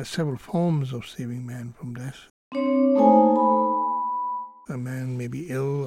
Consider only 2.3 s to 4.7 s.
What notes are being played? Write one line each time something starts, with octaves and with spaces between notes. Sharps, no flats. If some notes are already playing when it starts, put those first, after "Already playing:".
C4 D4 C#5
A3 A#3 D#4 A4 C5 G#5
B5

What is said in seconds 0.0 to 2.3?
several forms of saving man from death.